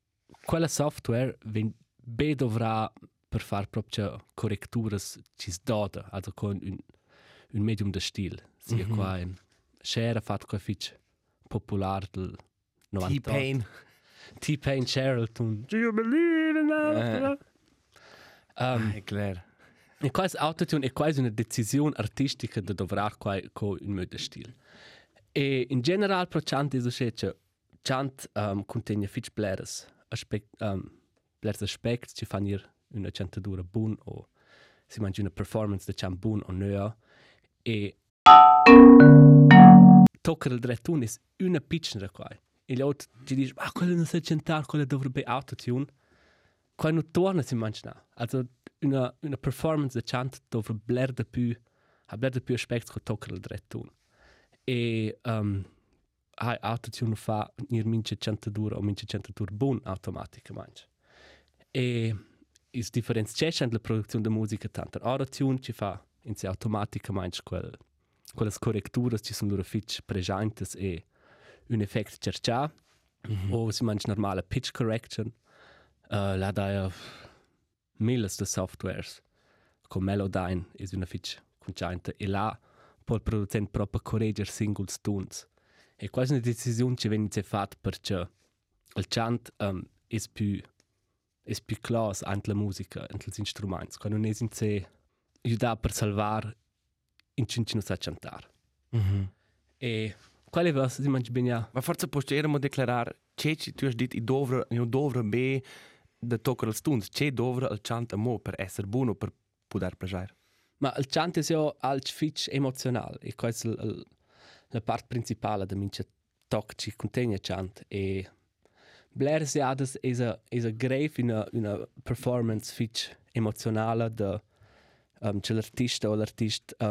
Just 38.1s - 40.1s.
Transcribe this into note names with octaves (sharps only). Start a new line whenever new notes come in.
F#5 A5 D#6 E6
B3 C#4 A#4
D3
F#3 A#3 F#5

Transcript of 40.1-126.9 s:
tocca il drettun è una piccola qua. E gli altri ci dicono, ah, quella non sa cantare, quella dovrebbe autotune. Quando torna si mangia, also una, una performance da chant dovrebbe blerde più ha blerde più aspect che tocca il drettun. E um, hai autotune fa nir mince chantatura o mince chantatura bun automaticamente. E is differenziation entre la produzione de musica tanto autotune ci fa in se automaticamente quel quelle corretturas ci sono loro fitch presentes e un effect cercia mm -hmm. o si mangia normale pitch correction uh, la da miles de softwares con Melodyne is una fitch congiunta e là può il producente proprio correggere singles tunes e quasi una decisione ci viene fatta perché il chant um, è più è più class anche la musica anche gli strumenti quando non è in sé aiuta per salvare in cincino sa cantare Mm -hmm. e quale cosa si mangia bene Ma forse possiamo declarare che tu hai detto che dovre, non dovre be da toccare il stuns, che dovre il chant a mo per essere buono per poter piacere. ma il chant è ja als fitch emozionale e questa è la, parte principale da mince toc ci contiene chant e Blair Seades è a è a grave una una performance fitch emozionale da um, c'è l'artista o l'artista